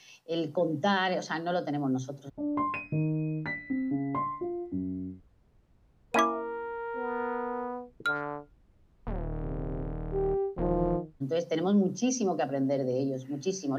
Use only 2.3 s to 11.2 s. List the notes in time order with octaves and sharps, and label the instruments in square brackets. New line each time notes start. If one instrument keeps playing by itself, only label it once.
[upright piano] D4
C6
D#7
D#3
B6
C4
C#3
C6
F4
F#2
[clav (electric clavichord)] A#3 C#4 E4 [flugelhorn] A#4 [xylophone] D6 D#7
[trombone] B3
[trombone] D3 [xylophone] F6
[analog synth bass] D#1
[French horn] C3
G4
[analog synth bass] E1 [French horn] D#3 [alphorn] F3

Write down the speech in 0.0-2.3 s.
el contar, o sea, no lo tenemos nosotros.